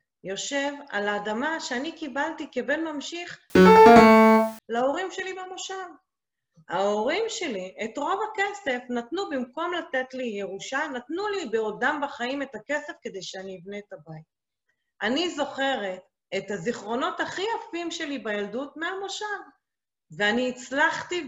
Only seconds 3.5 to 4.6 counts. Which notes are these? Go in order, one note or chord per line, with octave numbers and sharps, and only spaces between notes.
F#3
A4
A4
A#3
A3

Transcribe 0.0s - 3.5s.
יושב על האדמה שאני קיבלתי כבן ממשיך